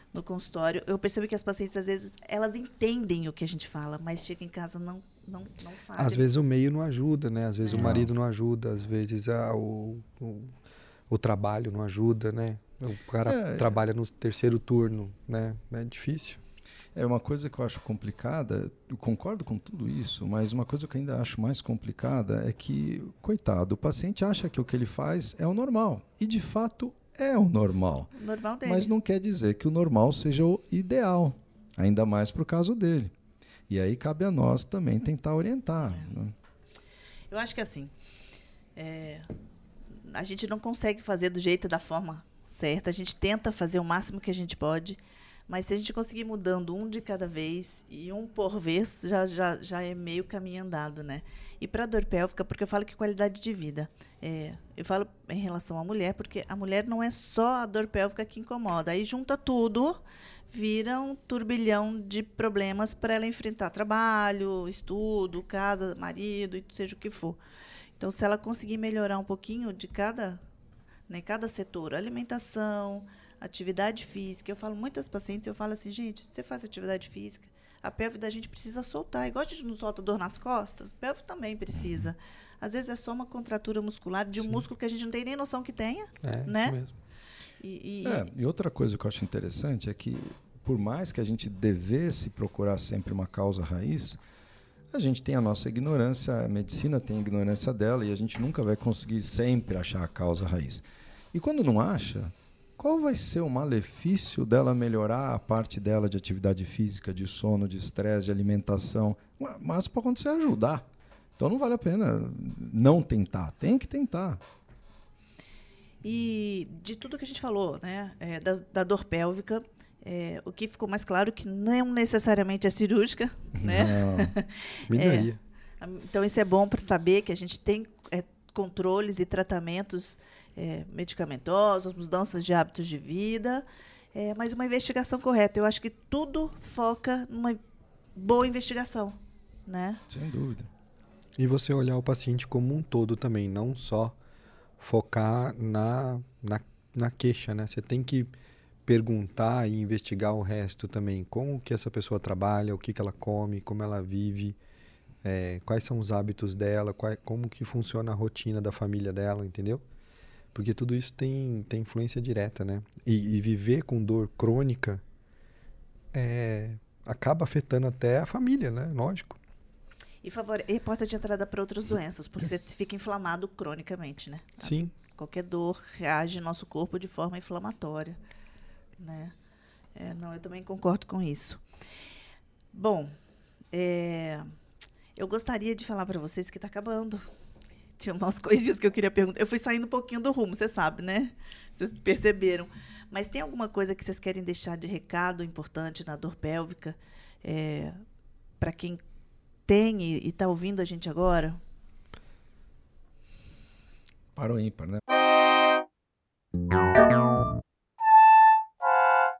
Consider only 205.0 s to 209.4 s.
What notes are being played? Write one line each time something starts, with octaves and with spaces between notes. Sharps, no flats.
C4 D#4 F#4 C5 D#5 G5
F2
F#2 F#4 A5 B5
D#1 A#3 G4 A4 D#5 E5
B2 A#3 D6
D1 A#1
A5
C5 F5 F#5 G#5 A5 B5